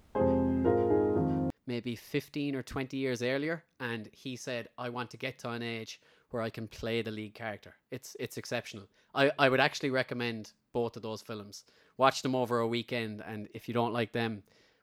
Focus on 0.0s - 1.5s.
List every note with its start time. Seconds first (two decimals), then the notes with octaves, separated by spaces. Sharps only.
0.15 F2 C3 G#3 C4 G#4 C5
0.65 G#2 G#3 C4 F4 A#4
0.90 D#4 G#4
1.15 F2 D#3 C4 F4